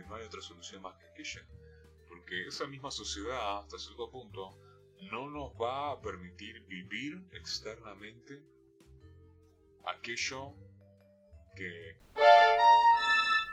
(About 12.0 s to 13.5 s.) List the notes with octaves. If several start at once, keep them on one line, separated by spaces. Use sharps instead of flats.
A4 D5 F5
A#5
E6 A6